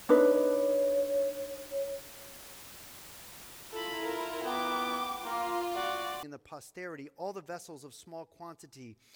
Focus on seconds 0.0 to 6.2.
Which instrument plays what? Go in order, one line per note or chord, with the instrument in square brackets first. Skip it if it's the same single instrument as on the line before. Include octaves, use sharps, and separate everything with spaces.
[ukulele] D4 D#4 B4 [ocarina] C#5
[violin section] E4 F4 A#5 [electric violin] A4 B5
[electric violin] A4 A#4
[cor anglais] B3 [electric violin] G5 D6
[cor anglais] A#3 [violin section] F4
[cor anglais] F#4 [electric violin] D5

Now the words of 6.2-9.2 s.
and the posterity, all the vessels of small quantity,